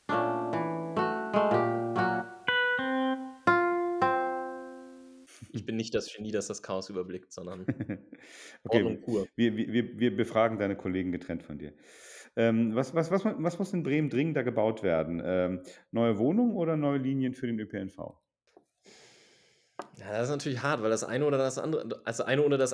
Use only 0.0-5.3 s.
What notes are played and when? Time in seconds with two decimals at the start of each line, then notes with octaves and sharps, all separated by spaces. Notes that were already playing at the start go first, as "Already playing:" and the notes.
0.09 A#2 A3 C#4 D4
0.53 E3
0.97 A3 F#4
1.34 G#3 A3
1.51 A#2 G4
1.96 F#3 A#3 C#4 F#4
2.48 B4
2.79 C4
3.47 F4
4.02 C4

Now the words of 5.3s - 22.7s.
Ich bin nicht das Genie, das das Chaos überblickt, sondern okay. Ordnung pur. Wir, wir, wir befragen deine Kollegen getrennt von dir. Ähm, was, was, was, was muss in Bremen dringender gebaut werden? Ähm, neue Wohnungen oder neue Linien für den ÖPNV? Ja, das ist natürlich hart, weil das eine oder das andere, also eine oder das